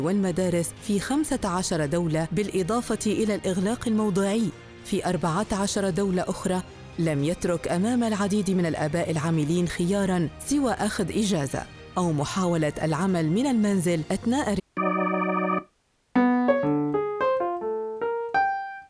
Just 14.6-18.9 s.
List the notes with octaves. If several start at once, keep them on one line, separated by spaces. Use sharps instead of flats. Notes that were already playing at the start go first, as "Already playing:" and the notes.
F#3 D#4 D5
B3
C#5
D3
G#4
C5
F4
A3
A#4
G5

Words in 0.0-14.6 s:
والمدارس في 15 دولة بالإضافة إلى الإغلاق الموضعي في 14 دولة أخرى لم يترك أمام العديد من الآباء العاملين خياراً سوى أخذ إجازة أو محاولة العمل من المنزل أثناء